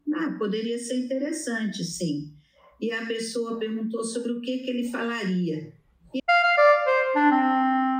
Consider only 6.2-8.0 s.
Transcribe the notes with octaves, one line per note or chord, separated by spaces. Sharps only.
F5
F5
D5
C5
D4
C4